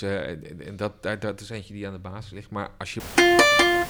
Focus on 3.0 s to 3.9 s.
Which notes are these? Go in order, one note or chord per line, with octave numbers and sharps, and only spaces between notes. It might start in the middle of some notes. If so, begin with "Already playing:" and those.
F4
D5
F4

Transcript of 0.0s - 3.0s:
eh, dat, dat is eentje die aan de basis ligt. Maar als je